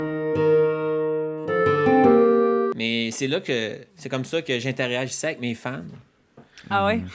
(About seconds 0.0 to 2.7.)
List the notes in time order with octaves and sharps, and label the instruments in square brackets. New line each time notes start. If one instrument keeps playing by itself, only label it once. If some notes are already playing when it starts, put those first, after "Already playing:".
Already playing: [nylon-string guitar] D#3 [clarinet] A#4
[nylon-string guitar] D#3
[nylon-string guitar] F3 [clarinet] A4
[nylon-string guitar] D3
[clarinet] A4
[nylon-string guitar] C4
[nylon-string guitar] A#3 [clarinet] G4